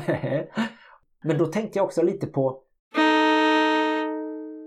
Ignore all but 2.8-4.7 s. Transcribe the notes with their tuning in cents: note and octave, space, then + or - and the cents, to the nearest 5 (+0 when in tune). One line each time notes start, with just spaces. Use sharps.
D#4 +0 A4 +0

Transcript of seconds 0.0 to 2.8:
Nej. Men då tänkte jag också lite på